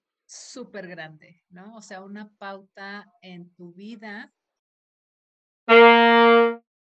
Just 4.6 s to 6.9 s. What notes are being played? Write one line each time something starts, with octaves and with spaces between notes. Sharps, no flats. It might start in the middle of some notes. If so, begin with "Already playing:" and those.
A#3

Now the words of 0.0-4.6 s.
súper grande, ¿no? O sea, una pauta en tu vida